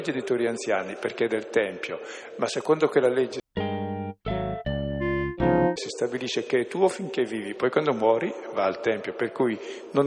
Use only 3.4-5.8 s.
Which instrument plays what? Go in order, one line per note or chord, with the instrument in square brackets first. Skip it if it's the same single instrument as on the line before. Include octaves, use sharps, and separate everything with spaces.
[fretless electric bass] G2 G#3 [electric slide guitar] A#4 G5
[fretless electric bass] G#1 F#3 [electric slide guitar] A4 E5 F5
[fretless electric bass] C#2 [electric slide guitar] D5
[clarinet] F4
[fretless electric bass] C2 C#3 [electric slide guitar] E3 B3 [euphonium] F3 [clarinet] D#4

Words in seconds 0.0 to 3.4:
genitori anziani perché è del Tempio, ma secondo che la legge